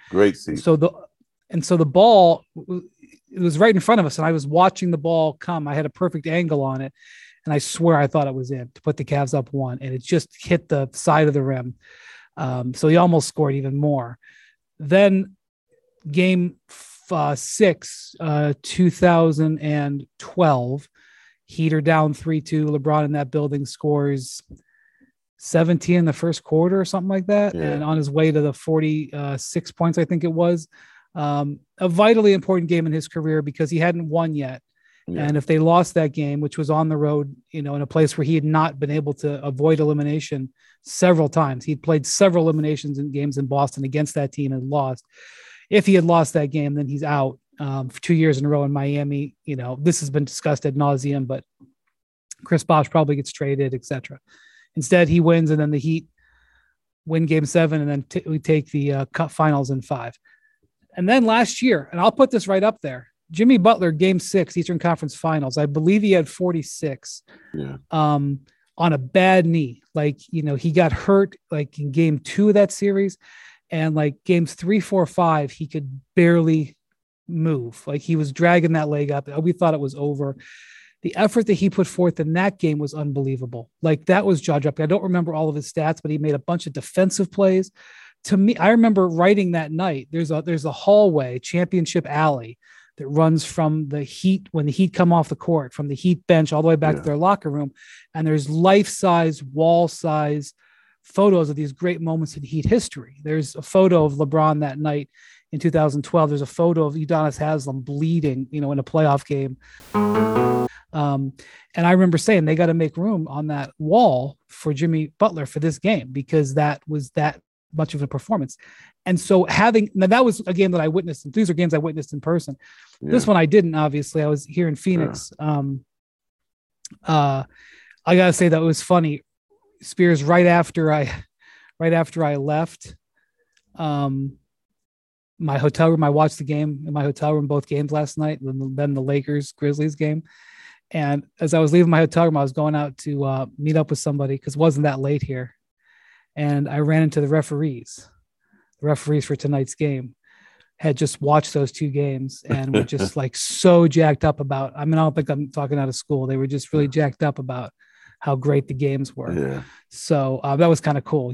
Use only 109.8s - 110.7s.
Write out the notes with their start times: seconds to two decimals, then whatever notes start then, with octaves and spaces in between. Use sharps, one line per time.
109.94 G#2 G#3
110.15 A2 A3
110.35 B2 B3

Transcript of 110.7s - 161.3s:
Um, and I remember saying they got to make room on that wall for Jimmy Butler for this game because that was that much of a performance. And so having now that was a game that I witnessed. These are games I witnessed in person. Yeah. This one I didn't. Obviously, I was here in Phoenix. Yeah. Um, uh, I gotta say that was funny. Spears right after I, right after I left, um, my hotel room. I watched the game in my hotel room, both games last night. Then the Lakers Grizzlies game, and as I was leaving my hotel room, I was going out to uh, meet up with somebody because it wasn't that late here. And I ran into the referees. The referees for tonight's game had just watched those two games and were just like so jacked up about. I mean, I don't think I'm talking out of school. They were just really jacked up about how great the games were. Yeah. So uh, that was kind of cool.